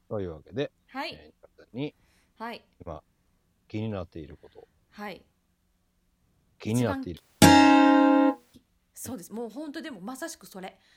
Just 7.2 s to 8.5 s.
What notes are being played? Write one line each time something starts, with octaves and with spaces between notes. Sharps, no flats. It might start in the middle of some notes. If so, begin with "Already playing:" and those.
C#4 D#4 C5